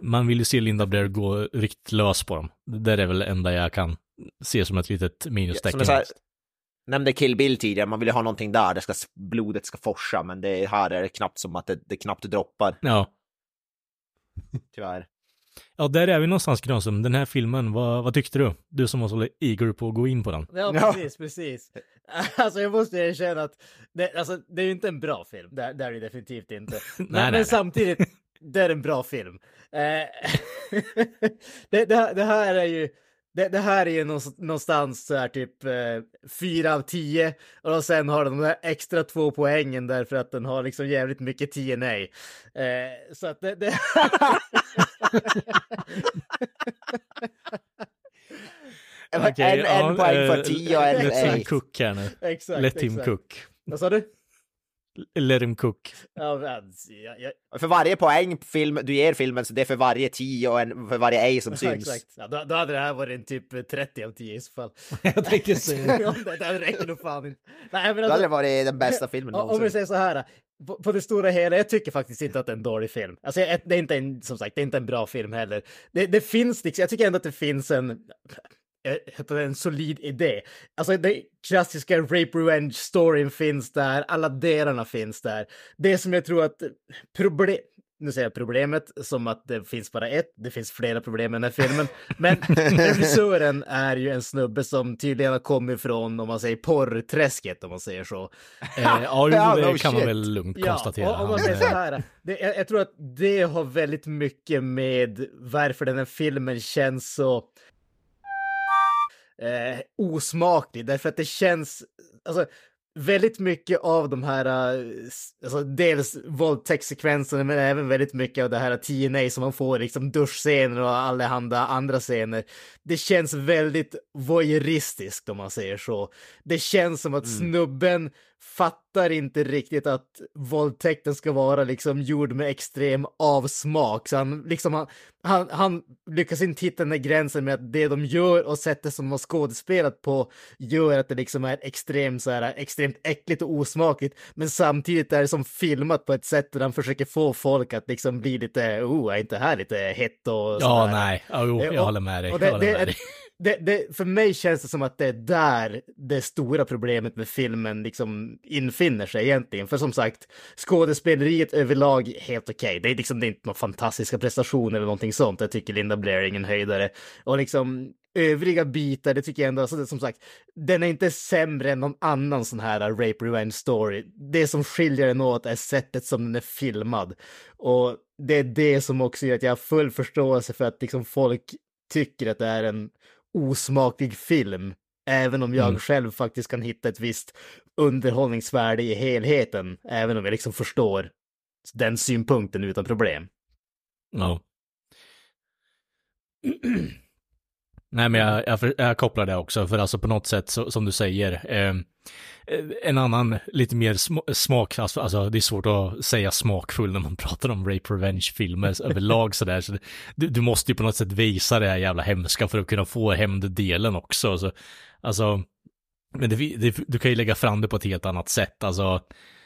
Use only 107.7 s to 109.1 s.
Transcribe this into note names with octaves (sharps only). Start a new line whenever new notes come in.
G5
A#5 D6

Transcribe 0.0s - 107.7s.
Man vill ju se Linda Blair gå riktigt lös på dem. Det där är väl det enda jag kan se som ett litet minustecken. sa, nämnde Kill Bill tidigare, man vill ju ha någonting där, det ska, blodet ska forsa, men det här är det knappt som att det, det knappt droppar, Ja. tyvärr. Ja, där är vi någonstans Granström. Den här filmen, vad, vad tyckte du? Du som var så eager på att gå in på den. Ja, Ja. precis, precis. Alltså jag måste erkänna att det, alltså, det är ju inte en bra film, det, det är det definitivt inte. Men, nej, men nej. samtidigt, det är en bra film. Eh, det, det, här- det här är ju, det, det här är ju någonstans, så här typ eh, fyra av tio och då sen har den de där extra två poängen därför att den har liksom jävligt mycket TNA. Eh, så att det... det... Okej, en, ja, en poäng för eh, tio och en Let him cook här nu. exakt, Let him exakt. cook. Vad sa du? Let him cook. Ja, men, jag, jag, För varje poäng film, du ger filmen så det är för varje tio och en, för varje ej som Ja, syns. exakt. Ja, då, då hade det här varit en typ 30 av 10 i så fall. Jag tänkte säga det, det räcker nog fan inte. Nej, men Då hade alltså, det varit den bästa filmen om om vi någonsin. säger så här, på, på det stora hela, jag tycker faktiskt inte att det är en dålig film. Alltså, jag- det är inte en, som sagt, det är inte en bra film heller. Det, det finns liksom, jag tycker ändå att det finns en, eh, en solid idé. Alltså den klassiska rape revenge storyn finns där, alla delarna finns där. Det som jag tror att problem, nu säger jag problemet som att det finns bara ett, det finns flera problem med den här filmen. Men regissören är ju en snubbe som tydligen har kommit från, om man säger porrträsket, om man säger så. Eh, ja, Ja, det no kan man shit. väl lugnt konstatera. och, om man säger så eh, här, det, jag, jag tror att det har väldigt mycket med varför den här filmen känns så